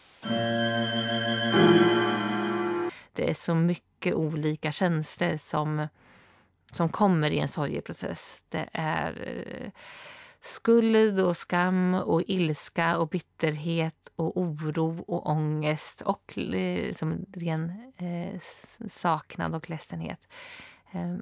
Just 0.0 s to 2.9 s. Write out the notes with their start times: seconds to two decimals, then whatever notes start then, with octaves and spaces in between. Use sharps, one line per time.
0.23 A#2 G6 G#6
1.52 G#2 E3 F3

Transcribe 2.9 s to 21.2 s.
det är så mycket olika känslor som, som kommer i en sorgeprocess. Det är eh, skuld och skam och ilska och bitterhet och oro och ångest och liksom ren eh, saknad och ledsenhet. Eh,